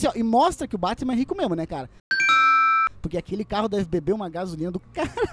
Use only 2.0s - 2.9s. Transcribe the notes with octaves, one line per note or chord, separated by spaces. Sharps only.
G6
D7
E6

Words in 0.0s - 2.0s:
Assim, ó, e mostra que o Batman é rico mesmo, né, cara?